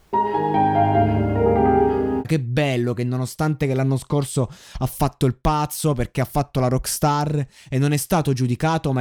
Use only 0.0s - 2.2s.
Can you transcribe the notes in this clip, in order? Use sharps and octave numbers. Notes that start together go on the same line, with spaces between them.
G#3 A#5
D#3 G#5
G#1 G5
G#2 F5
D2 F5
G3
D2 A#4
G#4
C3 G4
G#4
F2
G#3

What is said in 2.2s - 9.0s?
Che bello che nonostante che l'anno scorso ha fatto il pazzo perché ha fatto la rockstar e non è stato giudicato ma